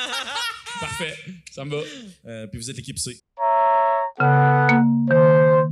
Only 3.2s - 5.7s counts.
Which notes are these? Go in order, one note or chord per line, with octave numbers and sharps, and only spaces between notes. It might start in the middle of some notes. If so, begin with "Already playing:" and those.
C#5 E5 A#5
C#3 B3 A4 F#5
A#3
D#3 C5